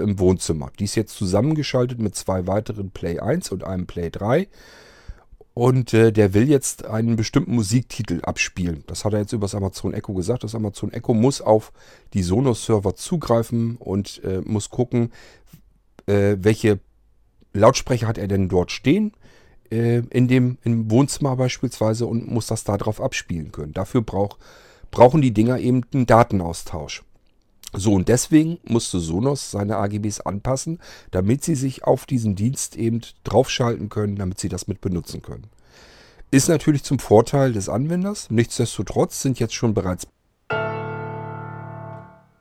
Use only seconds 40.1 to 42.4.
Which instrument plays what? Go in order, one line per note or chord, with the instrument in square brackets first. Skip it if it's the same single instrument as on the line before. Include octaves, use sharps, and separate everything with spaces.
[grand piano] D1 A3 A4 E5 F6 E7